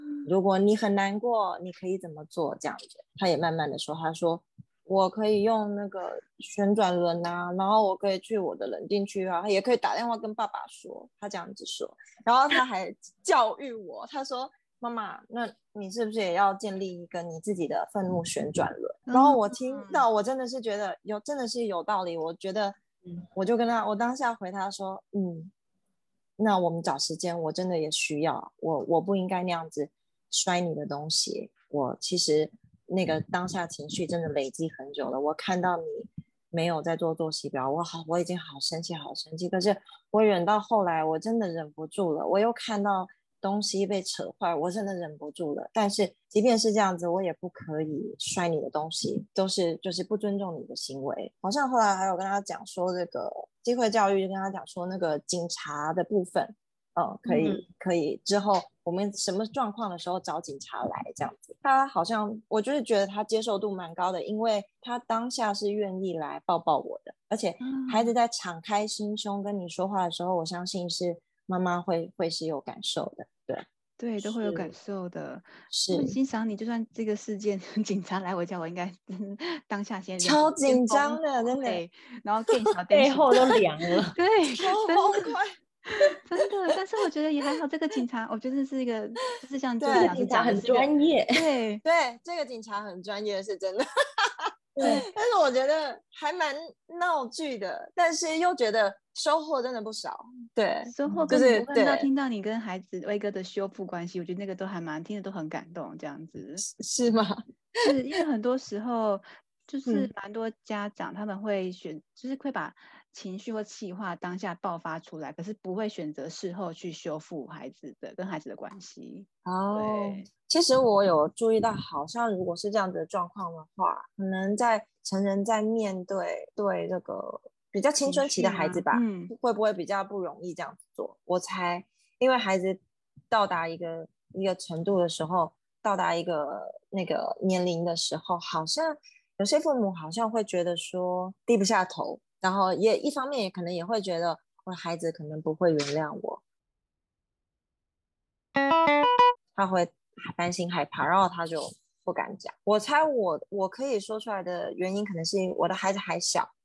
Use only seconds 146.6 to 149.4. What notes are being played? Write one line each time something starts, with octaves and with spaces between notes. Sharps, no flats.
C#4
E4
D4
B4
B4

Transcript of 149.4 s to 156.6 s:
他会担心害怕，然后他就。不敢讲，我猜我我可以说出来的原因，可能是我的孩子还小，